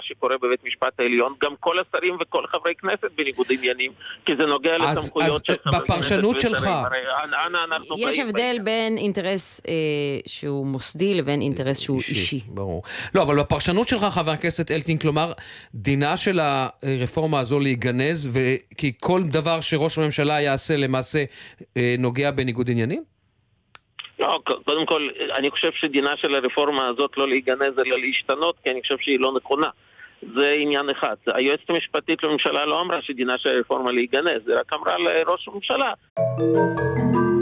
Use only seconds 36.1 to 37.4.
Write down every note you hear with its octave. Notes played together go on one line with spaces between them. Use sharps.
B2 E3 C#5 E5
E4 A#4
F3 G#4 D5 A#5 G6
F2 C3 A4 G#6
F3 G#3 A#3 B3
F4 B5 D6 G6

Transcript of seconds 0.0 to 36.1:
שקורה בבית משפט העליון גם כל השרים וכל חברי כנסת בניגוד עניינים כי זה נוגע אז, לסמכויות אז של חברי בפרשנות כנסת שלך הרי אנחנו יש באים הבדל בין אינטרס אה, שהוא מוסדי לבין אינטרס שהוא אישי, אישי. ברור. לא, אבל בפרשנות שלך, חבר הכנסת אלקין, כלומר, דינה של הרפורמה הזו להיגנז, וכי כל דבר שראש הממשלה יעשה למעשה אה, נוגע בניגוד עניינים? לא, קודם כל, אני חושב שדינה של הרפורמה הזאת לא להיגנז אלא להשתנות, כי אני חושב שהיא לא נכונה. זה עניין אחד. היועצת המשפטית לממשלה לא אמרה שדינה של הרפורמה להיגנז, היא רק אמרה לראש הממשלה,